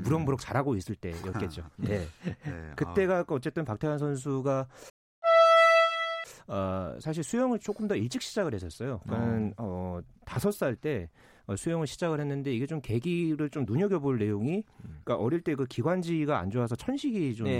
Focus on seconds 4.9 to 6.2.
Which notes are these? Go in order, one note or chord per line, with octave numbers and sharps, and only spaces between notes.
E5